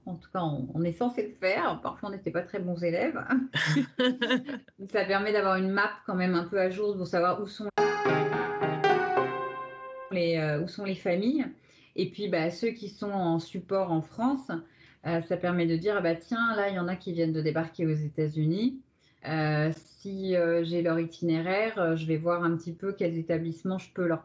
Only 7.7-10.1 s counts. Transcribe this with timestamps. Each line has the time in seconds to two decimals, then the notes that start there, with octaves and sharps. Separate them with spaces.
7.78 E2 G#4
8.05 C3 D#3
8.32 E2
8.61 C3 D#3
8.84 G4
8.89 E2 F#4
9.17 C3 C5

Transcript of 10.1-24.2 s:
les, euh, où sont les familles. Et puis, bah, ceux qui sont en support en France, euh, ça permet de dire, bah, tiens, là, il y en a qui viennent de débarquer aux États-Unis. si j'ai leur itinéraire, je vais voir un petit peu quels établissements je peux leur